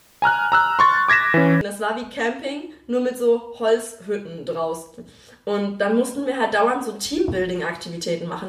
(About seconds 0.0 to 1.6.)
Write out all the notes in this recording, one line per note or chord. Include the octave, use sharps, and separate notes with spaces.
G#5 A#5 F6 F#6
A#5 E6 F#6
C6 C#6 A6
D6 G#6 A#6 B6 E7
E3 C#4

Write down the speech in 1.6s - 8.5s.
Das war wie Camping, nur mit so Holzhütten draußen. Und dann mussten wir halt dauernd so Teambuilding-Aktivitäten machen.